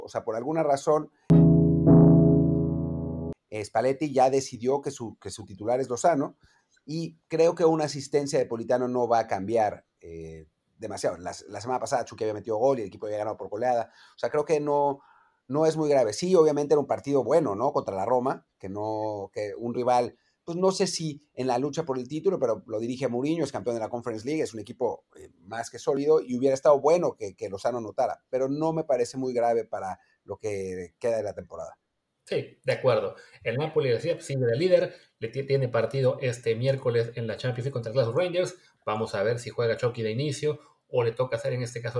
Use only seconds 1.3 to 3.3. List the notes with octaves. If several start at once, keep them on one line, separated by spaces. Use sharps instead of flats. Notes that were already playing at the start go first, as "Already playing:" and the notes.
Already playing: E2 C#3 E3
E2 C#3 E3